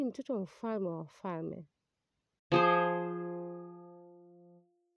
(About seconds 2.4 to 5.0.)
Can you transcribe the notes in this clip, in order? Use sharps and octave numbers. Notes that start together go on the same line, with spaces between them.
F3 G#4 C5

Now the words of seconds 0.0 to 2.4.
ni mtoto wa mfalme wa wafalme